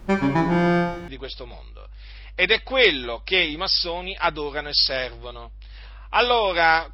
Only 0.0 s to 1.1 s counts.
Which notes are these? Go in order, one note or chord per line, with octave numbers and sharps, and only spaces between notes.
G3
C#3
E3
F3